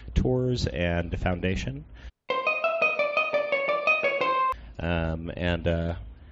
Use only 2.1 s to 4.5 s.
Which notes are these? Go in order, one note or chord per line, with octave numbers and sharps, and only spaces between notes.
C5
D#5
E5
D#5
D5
D#5
D5
C#5
D5
D#5
C#5
C5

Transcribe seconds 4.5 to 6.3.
Um, and uh,